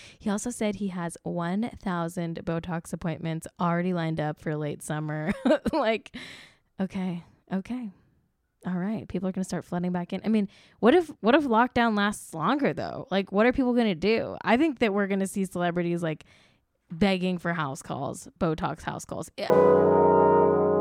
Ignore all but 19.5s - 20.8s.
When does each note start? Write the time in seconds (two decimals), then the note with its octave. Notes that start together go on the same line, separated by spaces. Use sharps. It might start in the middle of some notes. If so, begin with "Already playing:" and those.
Already playing: F#2 D#3 G#3 B4
19.84 A#4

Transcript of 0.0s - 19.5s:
He also said he has 1,000 Botox appointments already lined up for late summer. like, okay, okay. All right, people are going to start flooding back in. I mean, what if what if lockdown lasts longer though? Like what are people going to do? I think that we're going to see celebrities like begging for house calls, Botox house calls.